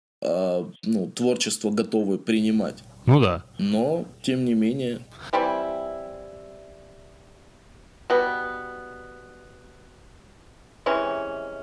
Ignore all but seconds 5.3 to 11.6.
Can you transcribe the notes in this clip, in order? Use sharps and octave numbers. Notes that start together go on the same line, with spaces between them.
E3 G3 C4 E4
B2 G3 B3
C3 E3 G#3 C#4